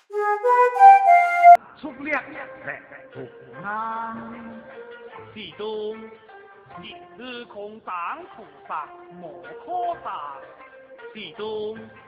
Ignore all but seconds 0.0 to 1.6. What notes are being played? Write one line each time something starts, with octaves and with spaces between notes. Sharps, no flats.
G#4
B4
G5
F5